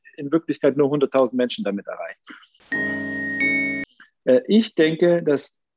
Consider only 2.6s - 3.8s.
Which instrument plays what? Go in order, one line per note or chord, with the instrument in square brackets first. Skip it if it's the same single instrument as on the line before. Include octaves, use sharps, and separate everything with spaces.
[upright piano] F#2 D#3 G#3 C#4 [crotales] A#6
[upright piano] F#2 D#3 G#3 C#4 [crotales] C#7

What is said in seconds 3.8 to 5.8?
Äh, ich denke, dass,